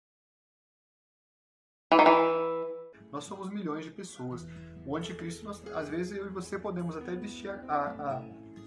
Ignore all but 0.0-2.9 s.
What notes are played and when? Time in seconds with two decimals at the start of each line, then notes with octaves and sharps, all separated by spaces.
1.92 E3
1.99 D#3
2.06 E3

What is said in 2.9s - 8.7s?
nós somos milhões de pessoas. O anticristo, nós, às vezes eu e você podemos até vestir a, a,